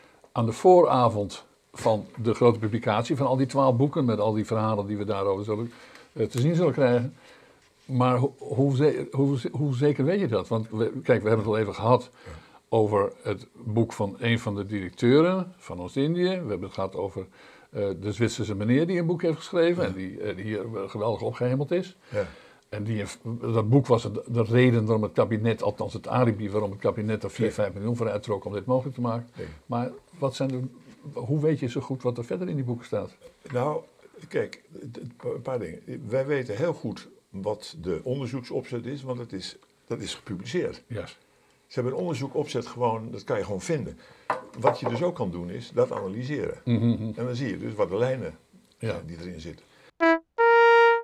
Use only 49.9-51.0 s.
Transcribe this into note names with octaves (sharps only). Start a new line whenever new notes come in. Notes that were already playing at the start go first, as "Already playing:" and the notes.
E4
A#4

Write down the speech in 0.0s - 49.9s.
aan de vooravond van de grote publicatie van al die twaalf boeken met al die verhalen die we daarover zullen, eh, te zien zullen krijgen. Maar ho- hoe, hoe, hoe zeker weet je dat? Want we, kijk, we hebben het al even gehad over het boek van een van de directeuren van Oost-Indië. We hebben het gehad over de Zwitserse meneer die een boek heeft geschreven en die, eh, die hier eh, geweldig opgehemeld is. Ja. En die, dat boek was de, de reden waarom het kabinet, althans het alibi, waarom het kabinet er 4, 5 miljoen voor uittrok om dit mogelijk te maken. Maar wat zijn de, hoe weet je zo goed wat er verder in die boeken staat? Nou, kijk, een paar dingen. Wij weten heel goed wat de onderzoeksopzet is, want het is, dat is gepubliceerd. Ze hebben een onderzoekopzet gewoon, dat kan je gewoon vinden. Wat je dus ook kan doen is dat analyseren. En dan zie je dus wat de lijnen Ja. zijn die erin zitten.